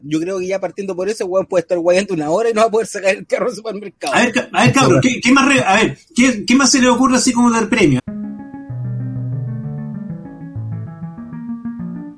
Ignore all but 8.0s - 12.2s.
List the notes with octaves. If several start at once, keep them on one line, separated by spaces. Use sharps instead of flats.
G#3
C#4
C#4
C#4
B2
G3
C4
B2
D3
A3
D3
A3
G3
E3
C#4
C#4
A2
E3
E3
E3
A#3
A#3
A#3
A#3
F3
D4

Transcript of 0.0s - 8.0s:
Yo creo que ya partiendo por eso, weón, puede estar guayando una hora y no va a poder sacar el carro al supermercado. A ver, a ver, cabrón, ¿qué, qué más, re- a ver, ¿qué, qué más se le ocurre así como dar premio?